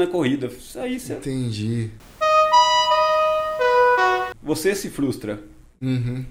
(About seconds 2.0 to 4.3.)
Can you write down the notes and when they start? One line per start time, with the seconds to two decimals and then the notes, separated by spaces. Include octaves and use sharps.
2.22 D#5
2.53 B5
2.91 D#5
3.60 B4
3.98 F#4